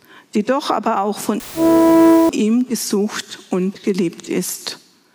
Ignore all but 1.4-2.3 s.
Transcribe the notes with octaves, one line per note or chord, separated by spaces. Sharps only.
D2 D3 B3 E4
A2 E3 A3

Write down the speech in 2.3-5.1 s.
ihm gesucht und geliebt ist.